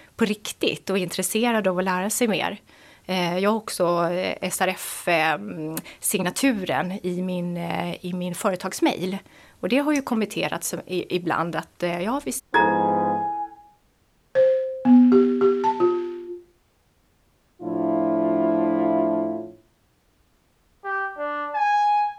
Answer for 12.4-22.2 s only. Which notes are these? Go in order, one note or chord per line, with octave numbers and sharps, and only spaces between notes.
G#2 F3 B3 E4 A4 G#5 A#5 G#6
C5
B3
G4
G4
A5
F4
A2 F3 D4 E4 F4
G4
D4
G#5